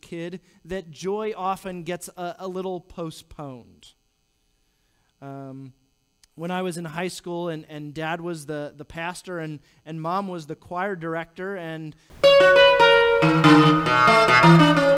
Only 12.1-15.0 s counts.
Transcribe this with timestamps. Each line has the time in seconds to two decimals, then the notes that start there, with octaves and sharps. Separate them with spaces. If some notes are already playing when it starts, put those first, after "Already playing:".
12.24 C#5
12.40 F#4
12.56 B4
12.80 A#4
13.22 D#3
13.44 D3
13.86 B2
14.07 A3
14.28 B2
14.43 E3
14.59 D4
14.76 C#4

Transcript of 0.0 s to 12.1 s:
kid, that joy often gets a, a little postponed. Um, when I was in high school and, and dad was the, the pastor and, and mom was the choir director, and,